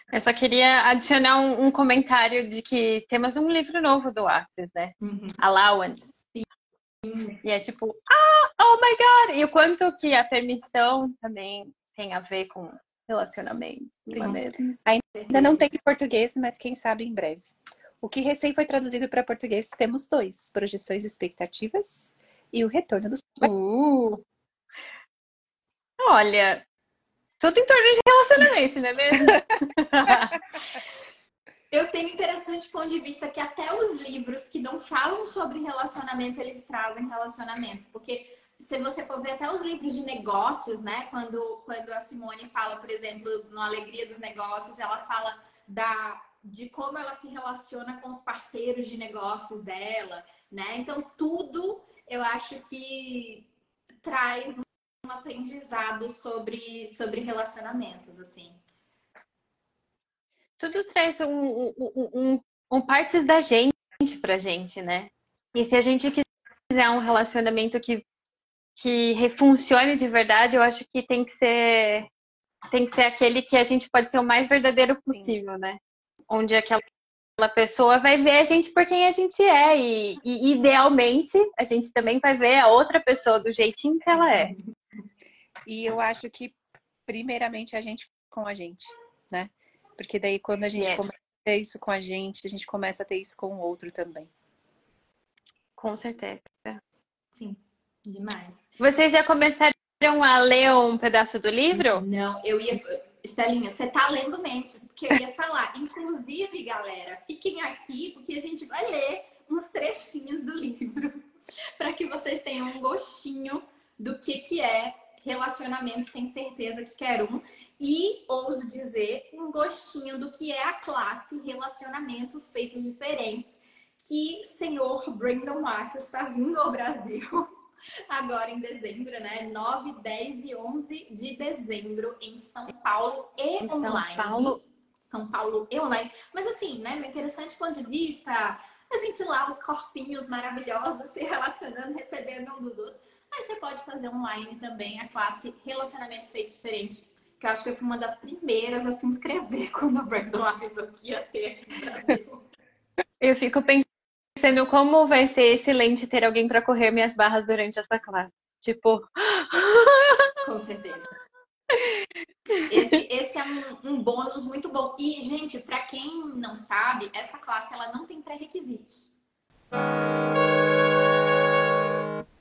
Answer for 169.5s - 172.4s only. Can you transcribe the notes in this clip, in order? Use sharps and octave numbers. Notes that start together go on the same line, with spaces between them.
D#3 G#3 B3 C#4
B4 C#5